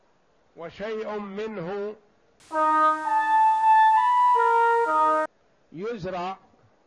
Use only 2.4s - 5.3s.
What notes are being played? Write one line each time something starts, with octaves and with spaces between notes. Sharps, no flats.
D#4
A5
A5
B5
A#4
D#4